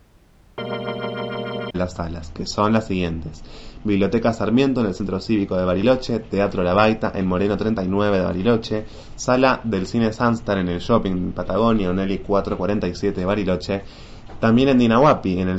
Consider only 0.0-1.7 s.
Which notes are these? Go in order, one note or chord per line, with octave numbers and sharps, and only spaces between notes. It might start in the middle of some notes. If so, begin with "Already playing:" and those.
B2 G3 G#3 A#3 A#4 C6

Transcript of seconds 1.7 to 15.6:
las salas, que son las siguientes. Biblioteca Sarmiento en el Centro Cívico de Bariloche, Teatro La Baita en Moreno 39 de Bariloche, Sala del Cine Sunstar en el Shopping Patagonia, Onelli 447 de Bariloche, también en Dinahuapi, en el